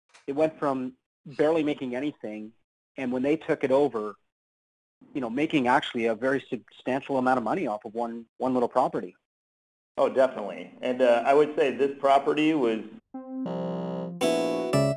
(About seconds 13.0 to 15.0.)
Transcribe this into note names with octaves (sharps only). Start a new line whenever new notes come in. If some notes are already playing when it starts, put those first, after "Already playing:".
C4
C2 F3
A#1 B3 E4 F#4
C#2 C#3 D5 E5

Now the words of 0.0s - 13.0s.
it went from barely making anything, and when they took it over, you know, making actually a very substantial amount of money off of one one little property. Oh, definitely. And uh, I would say this property was